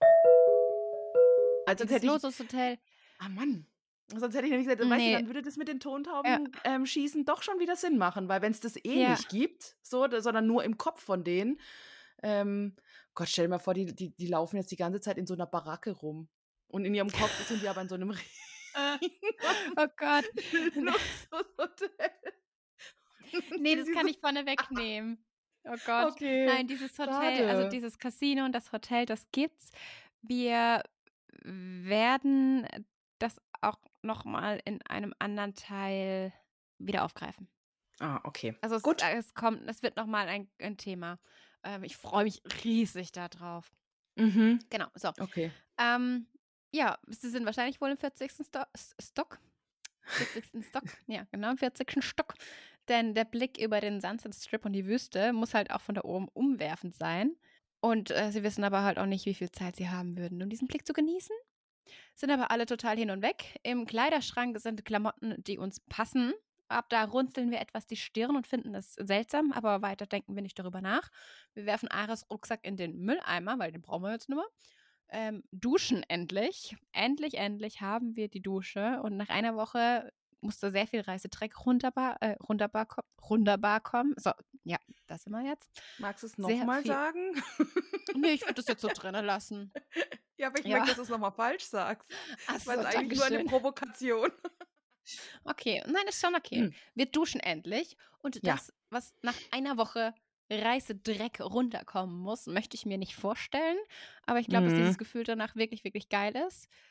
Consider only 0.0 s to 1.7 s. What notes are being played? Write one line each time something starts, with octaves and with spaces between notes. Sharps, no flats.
D5 E5
B4
G#4
G#4
D5
B4
G#4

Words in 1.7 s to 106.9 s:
Weil sonst Dieses hätte ich- Lotus-Hotel. ah, Mann. Sonst hätte ich nämlich gesagt, weißt Nee. du, dann würde das mit den Tontauben ähm, schießen doch schon wieder Sinn machen, weil wenn es das eh Ja. nicht gibt, so, sondern nur im Kopf von denen, ähm, Gott, stell dir mal vor, die, die, die laufen jetzt die ganze Zeit in so einer Baracke rum. Und in ihrem Kopf sind die aber in so einem Oh Gott. Luxushotel. Nee, das kann ich vorne wegnehmen. Oh Gott. Okay. Nein, dieses Hotel, schade. also dieses Casino und das Hotel, das gibt's. Wir werden das auch nochmal in einem anderen Teil wieder aufgreifen. Ah, okay. Also es, Gut. es kommt, es wird nochmal ein, ein Thema. Ähm, ich freue mich riesig darauf. Mhm. Genau, so. Okay. Ähm, ja, sie sind wahrscheinlich wohl im 40. Sto S- Stock. 40. Stock. Ja, genau, im 40. Stock. Denn der Blick über den Sunset Strip und die Wüste muss halt auch von da oben umwerfend sein. Und äh, sie wissen aber halt auch nicht, wie viel Zeit sie haben würden, um diesen Blick zu genießen. Sind aber alle total hin und weg. Im Kleiderschrank sind Klamotten, die uns passen. Ab da runzeln wir etwas die Stirn und finden das seltsam, aber weiter denken wir nicht darüber nach. Wir werfen Ares Rucksack in den Mülleimer, weil den brauchen wir jetzt mehr. Ähm, duschen endlich. Endlich, endlich haben wir die Dusche. Und nach einer Woche musste sehr viel Reisedreck runterbar, äh, runterbar, runterbar kommen. So, ja, das sind wir jetzt. Magst du es nochmal sagen? Nee, ich würde das jetzt so drinnen lassen. ja, aber ich Ja. möchte, dass du es nochmal falsch sagst. Ach Das so, war jetzt eigentlich nur eine. Provokation. Okay, nein, ist schon okay. Hm. Wir duschen endlich. Und Ja. das, was nach einer Woche Reisedreck runterkommen muss, möchte ich mir nicht vorstellen. Aber ich glaube, dass Mhm. dieses Gefühl danach wirklich, wirklich geil ist.